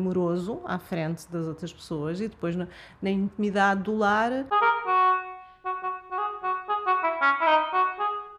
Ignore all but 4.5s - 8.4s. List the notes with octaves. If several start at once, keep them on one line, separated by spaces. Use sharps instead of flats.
G#4
A#4
F#4
F#4
F#4
F#4
G#4
F#4
G#4
F#4
E4
C#4
E4
D#4
F#4
G#4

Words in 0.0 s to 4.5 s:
amoroso à frente das outras pessoas e depois na, na intimidade do lar